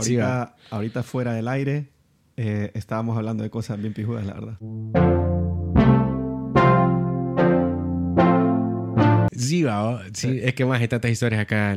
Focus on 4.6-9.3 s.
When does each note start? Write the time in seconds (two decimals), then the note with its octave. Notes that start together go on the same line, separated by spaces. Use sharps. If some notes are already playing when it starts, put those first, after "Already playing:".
Already playing: A2
4.95 F2 D3 F3
5.75 C2 C3 A3
6.55 C2 C3 F3 C4 F4
7.37 F2 D3 F3 C4
8.16 A2 F3 A3 C4 F4
8.97 A2 F3 D4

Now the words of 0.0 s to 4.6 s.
Ahorita, ahorita fuera del aire eh, estábamos hablando de cosas bien pijudas, la verdad.